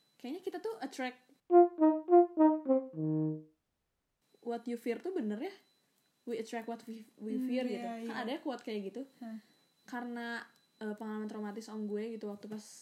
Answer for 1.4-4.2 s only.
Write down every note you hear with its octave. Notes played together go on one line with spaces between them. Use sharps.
F4
D#4
F4
D#4
C4
D#3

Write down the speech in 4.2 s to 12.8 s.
what you fear tuh bener ya. We attract what we, we fear iya, gitu. iya. kan ada ya quote kayak gitu. Hah. karena eh, pengalaman traumatis om gue gitu waktu pas